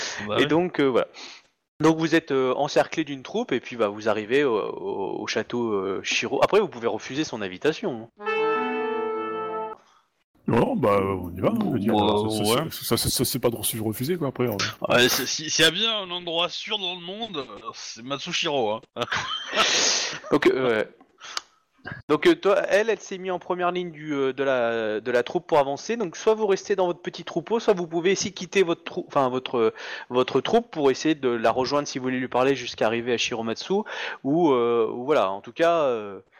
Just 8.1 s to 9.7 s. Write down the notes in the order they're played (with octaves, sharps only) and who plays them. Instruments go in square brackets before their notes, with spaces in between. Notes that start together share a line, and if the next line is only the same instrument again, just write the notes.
[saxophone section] G#3
A4
D#3
B3 A4
A#3
A2
A2
F3
A3